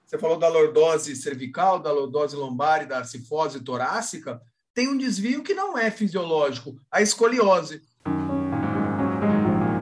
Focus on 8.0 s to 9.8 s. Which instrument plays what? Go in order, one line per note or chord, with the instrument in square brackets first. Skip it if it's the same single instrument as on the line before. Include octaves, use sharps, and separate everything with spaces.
[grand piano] F#2 [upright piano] D#3
[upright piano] C#4
[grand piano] A#2 [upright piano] D#3
[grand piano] G#2
[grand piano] F#2 [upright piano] G#3
[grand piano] G#2
[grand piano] F#3 [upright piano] C#4
[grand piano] F#3 [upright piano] G#3
[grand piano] D#3
[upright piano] A#1
[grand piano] A#2